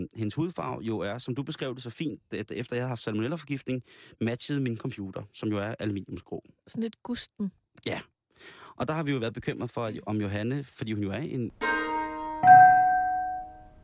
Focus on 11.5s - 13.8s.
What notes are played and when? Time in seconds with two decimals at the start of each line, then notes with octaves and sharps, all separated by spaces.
11.61 D#4 A#4 C5
12.43 F#5 G6